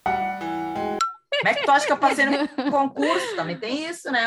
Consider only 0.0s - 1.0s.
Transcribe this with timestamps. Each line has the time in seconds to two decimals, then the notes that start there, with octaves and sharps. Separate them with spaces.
0.06 G3 F#5
0.41 E3
0.75 G#3 G5